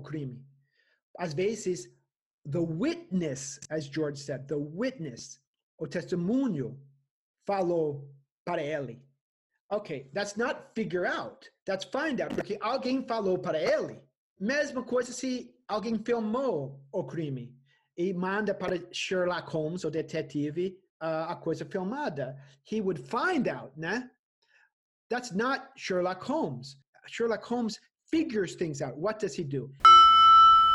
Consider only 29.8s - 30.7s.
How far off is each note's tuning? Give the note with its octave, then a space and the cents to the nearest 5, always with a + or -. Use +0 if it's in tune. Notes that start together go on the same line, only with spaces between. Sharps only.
E6 +10